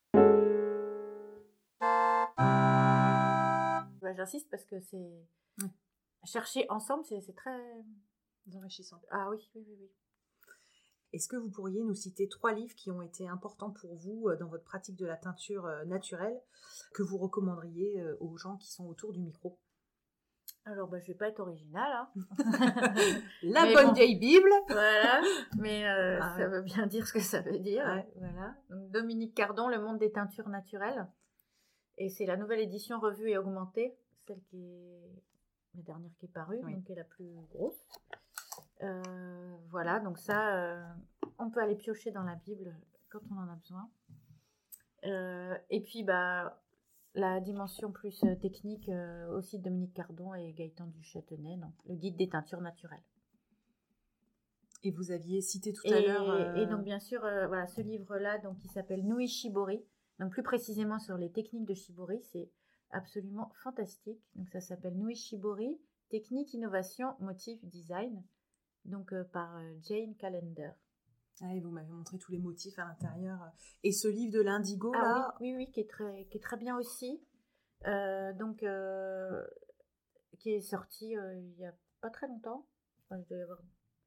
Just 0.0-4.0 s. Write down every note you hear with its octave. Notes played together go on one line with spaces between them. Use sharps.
G#3 C#4 F#4 A4
A#3 C5 A5
C3 G3 E4 G5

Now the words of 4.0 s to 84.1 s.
Ouais, J'insiste parce que c'est chercher ensemble, c'est très Enrichissant. ah oui oui oui oui. Est-ce que vous pourriez nous citer trois livres qui ont été importants pour vous euh, dans votre pratique de la teinture naturelle que vous recommanderiez aux gens qui sont autour du micro? Alors bah je vais pas être originale hein. La Mais bonne bon. vieille Bible Voilà, mais euh, Ah ça ouais. veut bien dire ce que ça veut dire. Ouais. Voilà. Donc, Dominique Cardon, Le monde des teintures naturelles. Et c'est la nouvelle édition revue et augmentée, celle qui est la dernière qui est parue, Oui. donc qui est la plus grosse. Euh, voilà, donc ça, euh, on peut aller piocher dans la Bible quand on en a besoin. Euh, et puis, bah, la dimension plus euh, technique euh, aussi de Dominique Cardon et Gaëtan Duchâtenay, donc le guide des teintures naturelles. Et vous aviez cité tout Et, à l'heure. euh, et donc bien sûr, euh, voilà, ce livre-là, donc qui s'appelle Nui Shibori, donc plus précisément sur les techniques de Shibori, c'est absolument fantastique. Donc ça s'appelle Nui Shibori, technique, innovation, motif, design, donc euh, par euh, Jane Callender. Ah, et vous m'avez montré tous les motifs à l'intérieur. Et ce livre de l'indigo, Ah là, oui, oui, oui, qui est très, qui est très bien aussi. Euh, donc euh, qui est sorti euh, il y a pas très longtemps. Enfin, il doit y avoir,